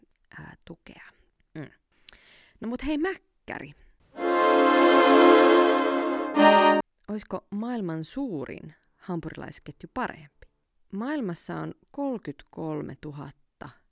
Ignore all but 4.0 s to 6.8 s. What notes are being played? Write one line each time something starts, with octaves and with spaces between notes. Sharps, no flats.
C#4 D#4 F4 A4 C5
G#3 D4 F#4 D#5 G5 A#5